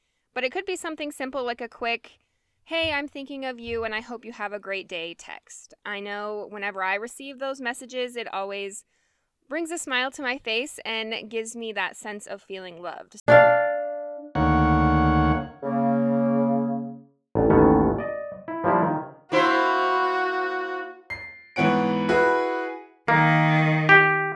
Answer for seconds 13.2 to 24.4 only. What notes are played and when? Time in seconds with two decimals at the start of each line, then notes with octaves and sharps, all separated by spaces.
13.28 D4 D5 F5
14.35 D2 D#3 A#3 C#5 F#5
15.63 C#3 A#3
17.35 A1 D2
17.50 A1 D#2 D#3 B3 C#4 A4
17.98 D5 D#5
18.48 E4
18.64 F3 G3 A#3 D4 E4
18.82 D#3
19.32 A#3 E4 F#4 C5
21.10 C7
21.56 G#2 E3 B3 C#5 F#5 D7
22.09 E4 F#4 G#4 B4
23.08 D#3 A#3
23.89 G4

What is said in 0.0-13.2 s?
But it could be something simple like a quick Hey, I'm thinking of you and I hope you have a great day text. I know whenever I receive those messages, it always brings a smile to my face and gives me that sense of feeling loved.